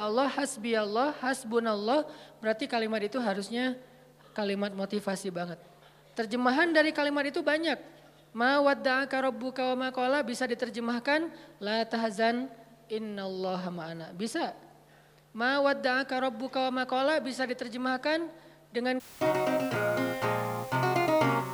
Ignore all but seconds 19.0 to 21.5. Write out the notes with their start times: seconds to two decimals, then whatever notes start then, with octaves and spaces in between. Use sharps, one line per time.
19.21 C#3 F#3 D#4 F#4
19.34 D#4 F#4
19.47 C4 D#4
19.60 C4
19.71 A#2 F3 G#3 A#3
19.97 C4
20.22 A#2 F3 G#3
20.72 C3 F3 G#3
20.83 F#4
20.96 F4
21.08 D#4
21.21 C3 F#3 A#3 C#4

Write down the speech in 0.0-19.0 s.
Allah, hasbi Allah, hasbunallah, berarti kalimat itu harusnya kalimat motivasi banget. Terjemahan dari kalimat itu banyak. Ma wadda'aka rabbuka wa ma qala bisa diterjemahkan la tahzan innallaha ma'ana. Bisa. Ma wadda'aka rabbuka wa ma qala bisa diterjemahkan dengan